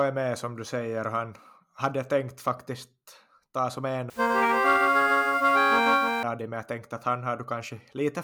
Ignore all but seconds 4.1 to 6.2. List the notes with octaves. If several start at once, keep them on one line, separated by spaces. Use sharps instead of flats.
A#3 C5
G4 C5
A#4
G4 C5
C#4 F5
C#4
G#4
C#4
C#4
C#4 F5
G#4 G5
A#3
C#4
A#3